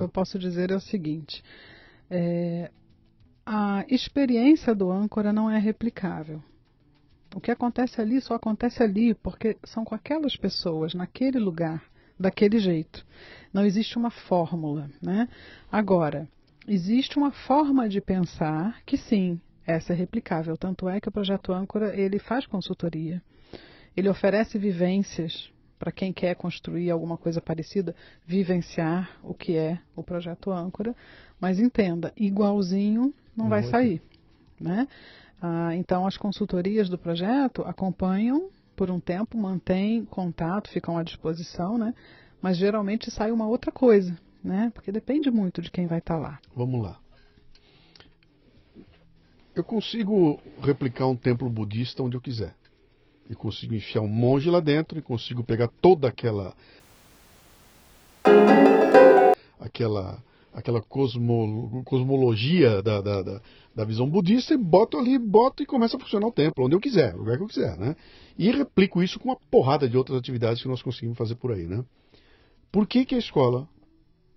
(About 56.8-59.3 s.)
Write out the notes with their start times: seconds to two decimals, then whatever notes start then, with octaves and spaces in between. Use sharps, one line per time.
58.25 F3 G#3 D#4 F4 G#4
58.47 A3 C#4 G4
58.66 A4
58.81 E4
58.94 F#4 G4 A4 B4 C5
59.17 F#5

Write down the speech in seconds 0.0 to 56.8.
o que eu posso dizer é o seguinte: é, a experiência do âncora não é replicável. O que acontece ali só acontece ali porque são com aquelas pessoas, naquele lugar, daquele jeito. Não existe uma fórmula. Né? Agora, existe uma forma de pensar que sim, essa é replicável. Tanto é que o projeto âncora ele faz consultoria. Ele oferece vivências para quem quer construir alguma coisa parecida, vivenciar o que é o projeto âncora. Mas entenda, igualzinho não, vai sair. Né? Ah, então, as consultorias do projeto acompanham por um tempo, mantêm contato, ficam à disposição, né? mas geralmente sai uma outra coisa, né? porque depende muito de quem vai estar lá. Vamos lá. Eu consigo replicar um templo budista onde eu quiser. E consigo enfiar um monge lá dentro e consigo pegar toda aquela